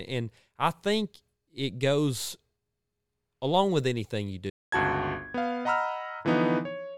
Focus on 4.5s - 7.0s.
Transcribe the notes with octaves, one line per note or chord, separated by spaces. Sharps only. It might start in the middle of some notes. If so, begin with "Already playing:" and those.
G1 C#2 F#4 A5 G#6
B3 F5
D#5 F#5 A#5 B5 E6 F6
D3 E3 F3 B3 D#4
C#5